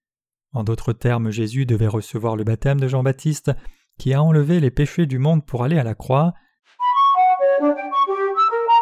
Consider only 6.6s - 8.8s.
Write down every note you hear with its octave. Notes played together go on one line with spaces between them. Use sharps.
B5
C#6
F#5
C#5
D4
G5
C#6
G4
E6
A#4
A#5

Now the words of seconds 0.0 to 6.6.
En d'autres termes, Jésus devait recevoir le baptême de Jean-Baptiste, qui a enlevé les péchés du monde pour aller à la croix.